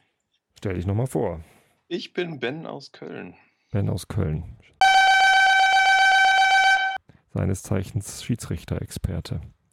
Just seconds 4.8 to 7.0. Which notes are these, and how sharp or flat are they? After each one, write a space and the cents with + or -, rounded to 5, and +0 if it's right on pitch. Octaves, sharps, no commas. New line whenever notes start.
G5 -35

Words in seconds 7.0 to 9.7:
Seines Zeichens Schiedsrichter-Experte.